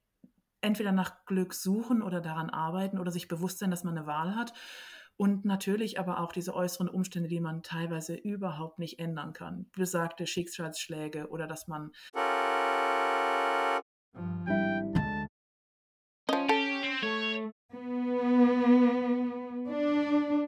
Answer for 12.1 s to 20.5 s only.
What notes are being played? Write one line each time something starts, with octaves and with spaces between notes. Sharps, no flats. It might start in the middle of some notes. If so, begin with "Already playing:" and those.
C#4 F4 G4 A4 A#4 F#5
G2 F3
G#1 G3 D4 E4 G5
D2 D3 G#3 A5
F3 C#4 D#5
G4 A4
C4
A3 C#5
B3
D4